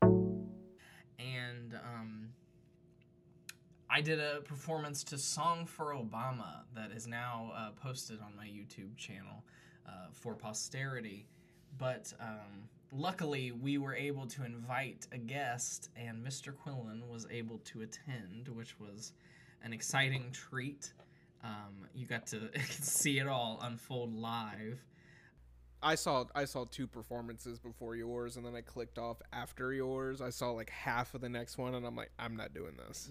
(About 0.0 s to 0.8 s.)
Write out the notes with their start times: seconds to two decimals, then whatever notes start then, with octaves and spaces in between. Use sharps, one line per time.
0.02 A1 A2 F#3 A3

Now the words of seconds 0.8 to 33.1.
and um, I did a performance to "Song for Obama" that is now uh, posted on my YouTube channel uh, for posterity. But um, luckily, we were able to invite a guest, and Mr. Quillen was able to attend, which was an exciting treat. Um, you got to see it all unfold live. I saw I saw two performances before yours, and then I clicked off after yours. I saw like half of the next one, and I'm like, I'm not doing this.